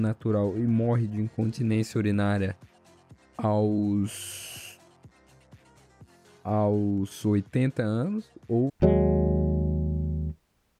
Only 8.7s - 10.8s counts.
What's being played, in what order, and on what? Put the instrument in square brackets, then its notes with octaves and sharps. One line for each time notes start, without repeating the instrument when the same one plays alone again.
[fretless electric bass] D#2 F#3 G#3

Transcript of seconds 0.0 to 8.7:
natural e morre de incontinência urinária aos aos 80 anos, ou